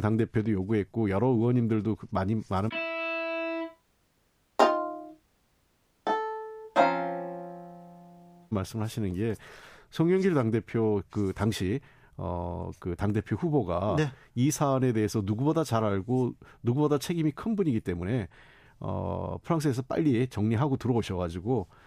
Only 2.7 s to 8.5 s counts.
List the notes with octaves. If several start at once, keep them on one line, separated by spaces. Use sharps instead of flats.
E4
D#3 F4
A4
F3 C4 C#4 F5 A#5